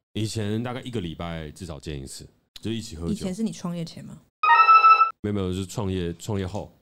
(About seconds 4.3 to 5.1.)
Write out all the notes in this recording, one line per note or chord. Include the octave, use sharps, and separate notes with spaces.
D#6
A#5
E6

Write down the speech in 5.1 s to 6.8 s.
没有没有，就是创业创业后。